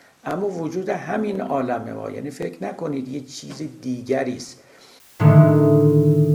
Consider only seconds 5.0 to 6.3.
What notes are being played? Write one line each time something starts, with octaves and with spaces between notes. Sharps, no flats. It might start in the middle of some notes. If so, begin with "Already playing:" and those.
A2 D3 D#3 G#3 A3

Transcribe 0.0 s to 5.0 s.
اما وجود همین عالم ما. یعنی فکر نکنید یه چیز دیگری است.